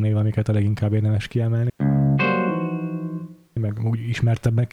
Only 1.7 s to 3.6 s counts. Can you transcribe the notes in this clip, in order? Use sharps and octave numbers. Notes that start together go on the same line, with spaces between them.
C#2
F#3 G3 A#3 F#4 C5
E3 F3 D#4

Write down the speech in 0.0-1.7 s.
név, amiket a leginkább érdemes kiemelni,